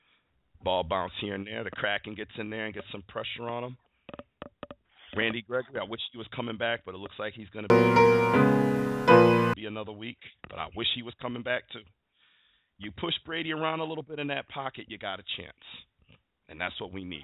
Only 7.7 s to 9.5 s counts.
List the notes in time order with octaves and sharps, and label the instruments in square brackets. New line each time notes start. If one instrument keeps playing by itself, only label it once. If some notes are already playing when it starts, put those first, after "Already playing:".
Already playing: [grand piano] A#2 F#3 B3 A#4
A#4
C#3 G#3 B3
A#2 F3 A#3 B4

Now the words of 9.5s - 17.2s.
be another week. But I wish he was coming back too. You push Brady around a little bit in that pocket, you got a chance, and that's what we need.